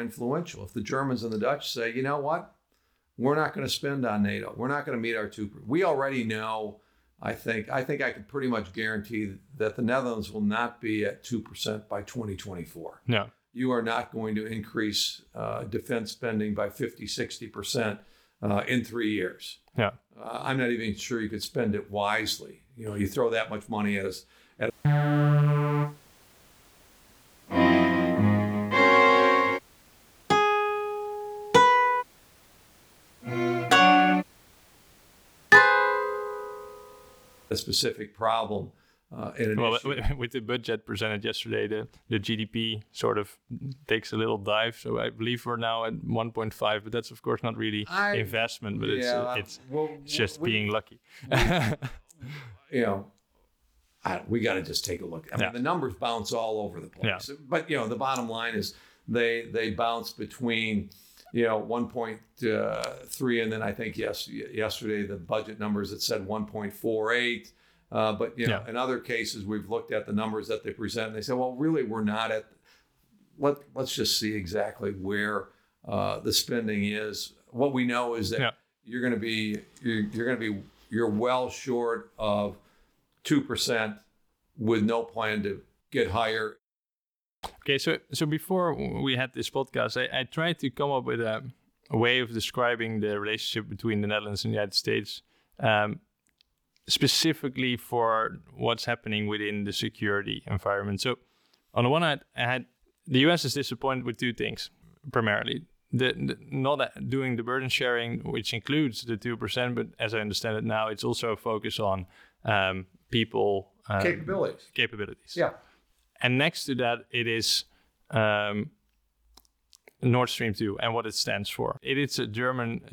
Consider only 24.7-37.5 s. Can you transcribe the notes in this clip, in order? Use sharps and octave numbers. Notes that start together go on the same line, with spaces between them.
D3
F#2 F3 C4 E4 D#5
G#2 G#3
C4 C#4 F#4 A#4 C5 C#5
G#4
B4
B2 F4
F#3 D4 C#5 F#5
G#4 B4 C5 A6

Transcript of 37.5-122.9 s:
a specific problem. Uh, Well, issue. with, the budget presented yesterday, the, the GDP sort of takes a little dive. So I believe we're now at 1.5, but that's of course not really I- investment, but it's Yeah, uh, it's well, just we- being lucky. you know, I, we got to just take a look. I mean, Yeah. the numbers bounce all over the place. Yeah. But you know, the bottom line is they they bounce between you know 1.3 and then I think yes yesterday the budget numbers that said 1.48. Uh, but you know, Yeah. in other cases we've looked at the numbers that they present and they say, well, really we're not at. Let let's just see exactly where uh, the spending is. What we know is that Yeah. you're going to be you're, you're going to be you're well short of two percent with no plan to get higher. Okay, so so before we had this podcast, I, I tried to come up with a, a way of describing the relationship between the Netherlands and the United States, um, specifically for what's happening within the security environment. So, on the one hand, I had the U.S. is disappointed with two things primarily. The, the not doing the burden sharing, which includes the two percent, but as I understand it now, it's also a focus on um, people um, Capabilities. capabilities. Yeah. And next to that, it is um, Nord Stream 2 and what it stands for. It is a German